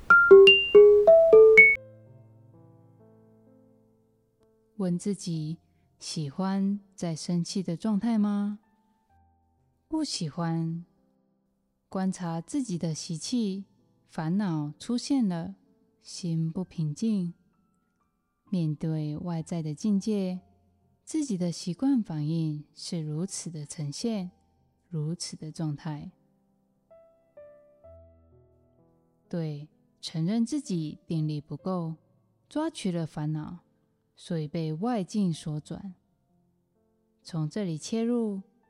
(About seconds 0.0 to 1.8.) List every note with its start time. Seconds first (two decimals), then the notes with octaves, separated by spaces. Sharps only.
0.10 F6
0.31 G4
0.47 F7
0.75 G#4
1.07 E5
1.33 A4
1.57 C#7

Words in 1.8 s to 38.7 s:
问自己：喜欢在生气的状态吗？不喜欢。观察自己的习气，烦恼出现了，心不平静。面对外在的境界，自己的习惯反应是如此的呈现，如此的状态。对，承认自己定力不够，抓取了烦恼。所以被外境所转，从这里切入，